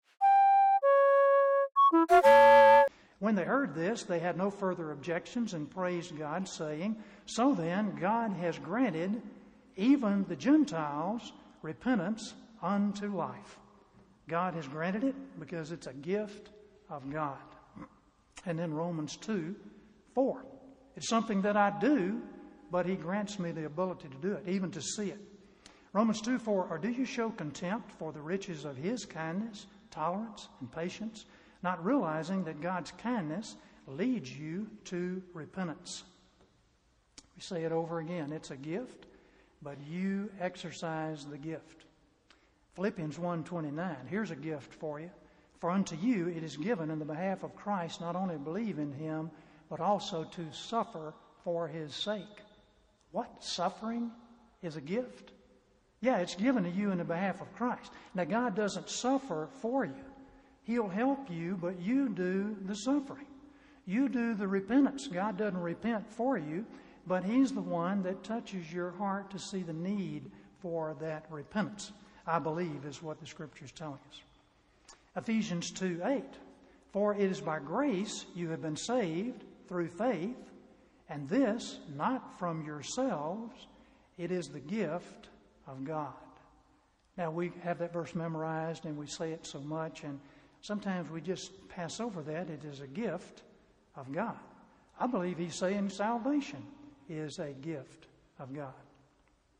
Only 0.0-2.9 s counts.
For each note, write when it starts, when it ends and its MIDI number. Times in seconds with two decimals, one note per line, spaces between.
0.21 0.77 79
0.82 1.64 73
1.76 1.88 85
1.92 2.03 64
2.10 2.19 66
2.10 2.21 77
2.23 2.83 73
2.23 2.82 81